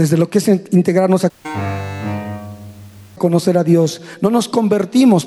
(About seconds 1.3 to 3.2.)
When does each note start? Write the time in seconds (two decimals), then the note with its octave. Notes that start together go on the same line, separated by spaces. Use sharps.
1.45 D#3
1.56 G2 D3
2.01 G#2